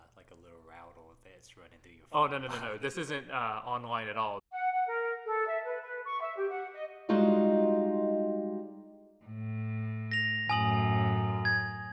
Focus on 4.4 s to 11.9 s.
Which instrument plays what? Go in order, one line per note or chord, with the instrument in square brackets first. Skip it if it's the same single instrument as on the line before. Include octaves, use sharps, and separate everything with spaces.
[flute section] F#5
F#5
A#4
A4
E5
B4
B4
C#6
E5
G4
F#5
D#5
[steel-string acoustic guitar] G3 G#3 D#4 F4 F#4 D#5
[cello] A2
[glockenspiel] A#6 F7
[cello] F#2 A2 [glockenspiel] G#5 D#6 F#7
[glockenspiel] G#6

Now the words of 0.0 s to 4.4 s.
like a little router that's running through your phone? Oh no no no no! This isn't uh, online at all.